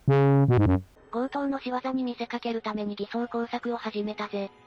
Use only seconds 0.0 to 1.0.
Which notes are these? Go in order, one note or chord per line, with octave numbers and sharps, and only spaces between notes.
C#3
B2
G#2
F#2